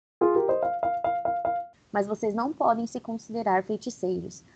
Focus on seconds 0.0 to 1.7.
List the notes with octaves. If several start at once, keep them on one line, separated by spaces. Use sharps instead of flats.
F4 G#4
G4 A#4
C5 D#5
F5
F5
F5
F5
F5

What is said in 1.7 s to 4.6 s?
mas vocês não podem se considerar feiticeiros.